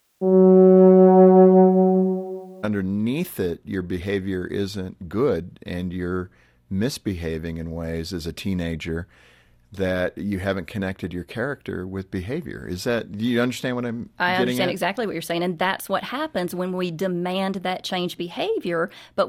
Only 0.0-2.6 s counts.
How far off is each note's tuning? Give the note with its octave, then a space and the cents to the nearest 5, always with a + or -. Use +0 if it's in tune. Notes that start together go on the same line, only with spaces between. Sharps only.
F#3 +15